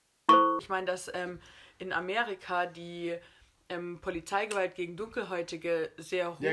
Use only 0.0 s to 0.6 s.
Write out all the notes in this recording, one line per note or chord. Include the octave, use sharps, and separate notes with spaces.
E4 A4 C5 C#6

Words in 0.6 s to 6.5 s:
ich meine, dass ähm, in Amerika die ähm, Polizeigewalt gegen Dunkelhäutige sehr hoch Ja,